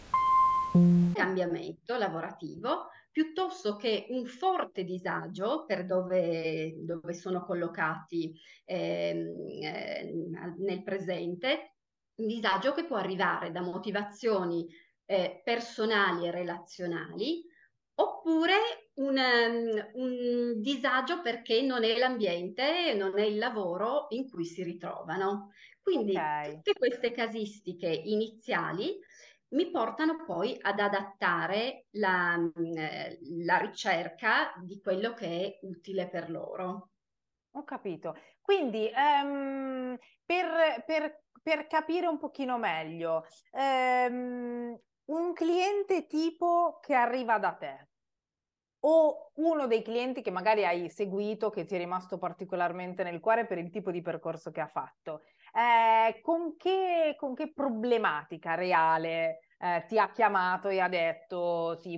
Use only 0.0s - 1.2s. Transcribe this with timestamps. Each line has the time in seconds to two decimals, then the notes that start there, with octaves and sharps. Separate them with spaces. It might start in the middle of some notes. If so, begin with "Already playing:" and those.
0.14 C6
0.75 F3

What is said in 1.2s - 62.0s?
cambiamento lavorativo piuttosto che un forte disagio per dove, dove sono collocati eh, eh, nel presente, un disagio che può arrivare da motivazioni eh, personali e relazionali oppure un, um, un, disagio perché non è l'ambiente, non è il lavoro in cui si ritrovano. Quindi okay. tutte queste casistiche iniziali mi portano poi ad adattare la, la ricerca di quello che è utile per loro. Ho capito. Quindi um, per, per, per, capire un pochino meglio, um, un cliente tipo che arriva da te o uno dei clienti che magari hai seguito, che ti è rimasto particolarmente nel cuore per il tipo di percorso che ha fatto, eh, con, che, con, che, problematica reale eh, ti ha chiamato e ha detto sì,